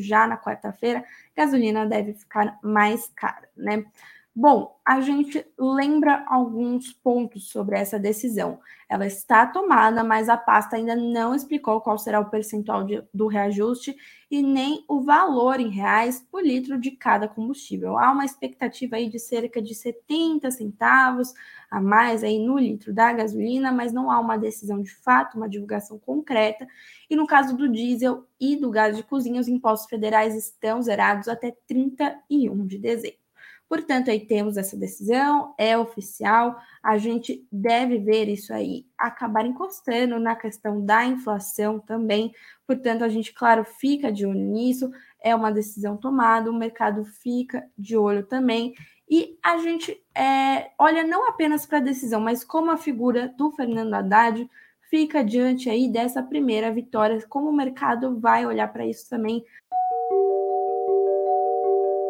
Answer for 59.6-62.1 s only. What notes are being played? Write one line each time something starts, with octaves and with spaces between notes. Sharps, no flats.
F#5
A#4
G4
D5
F#5
A#4
G4
D5
F#5
A#4
G4
D5